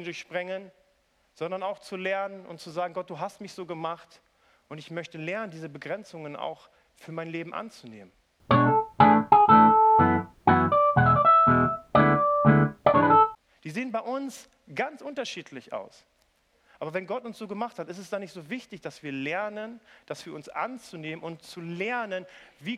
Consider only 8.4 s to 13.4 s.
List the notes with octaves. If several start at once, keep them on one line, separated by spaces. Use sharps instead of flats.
B2 G#3 D4 C#5
A4
A2 E3 A3 D4 G#4
G#4
A2 E3 A3 D4 A4
F#2 E3 B3 E4
F#2 E3 B3 E4 F#4
D5
E2 B2 G#3 F#5
E5
D5
E5
E2 B2 G#3
D2 D3 G#3 B3 E4 D5
D2 D3 G#3 B3 E4
D5
G#2 E3 G#3 D4 C#5
B4
A4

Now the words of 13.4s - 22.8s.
Die sehen bei uns ganz unterschiedlich aus. Aber wenn Gott uns so gemacht hat, ist es dann nicht so wichtig, dass wir lernen, das für uns anzunehmen und zu lernen, wie